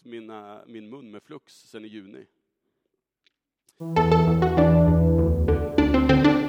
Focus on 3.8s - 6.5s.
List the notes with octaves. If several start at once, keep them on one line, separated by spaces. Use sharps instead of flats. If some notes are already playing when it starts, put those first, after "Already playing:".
Already playing: E3
E2 A4
A4
E2
F#4
E3 D4
E2
D2
D3
D2 D4
C4
D3 C4
D4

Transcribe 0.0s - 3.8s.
mina, min mun med flux sen i juni.